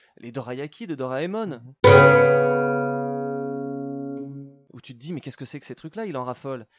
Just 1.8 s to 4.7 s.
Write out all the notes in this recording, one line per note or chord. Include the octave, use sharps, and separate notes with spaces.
C#3 B3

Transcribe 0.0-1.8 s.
les dorayaki de Doraemon, Mhm.